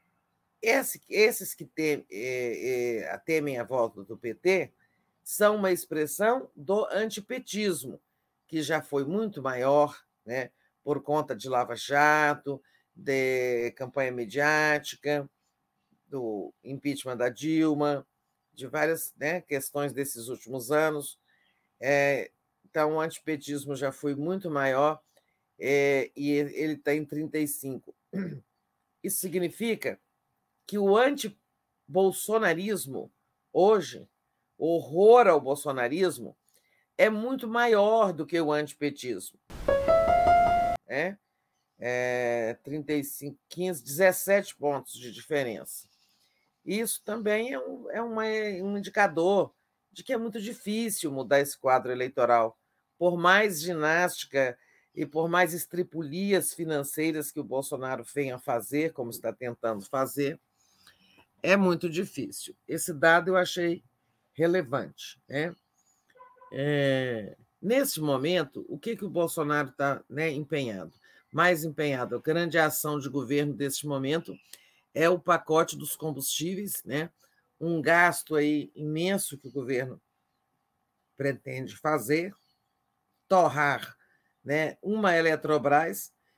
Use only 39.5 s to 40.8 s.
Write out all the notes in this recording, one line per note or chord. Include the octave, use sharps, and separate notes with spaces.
C#5
E5
F5
F5
F5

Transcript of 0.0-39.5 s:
Esse, esses que tem, é, é, temem a volta do PT são uma expressão do antipetismo, que já foi muito maior, né, por conta de Lava Jato, de campanha mediática, do impeachment da Dilma, de várias né, questões desses últimos anos. É, então, o antipetismo já foi muito maior é, e ele está em 35. Isso significa que o antibolsonarismo hoje horror ao bolsonarismo é muito maior do que o antipetismo.